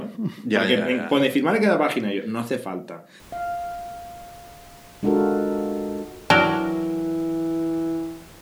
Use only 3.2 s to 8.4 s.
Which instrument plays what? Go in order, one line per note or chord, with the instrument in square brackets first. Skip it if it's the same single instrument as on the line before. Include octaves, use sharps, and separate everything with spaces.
[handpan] F5
G#3 D4 F4 F#4 A4 A#4
[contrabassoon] E3 [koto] F#3 A#4 [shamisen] D4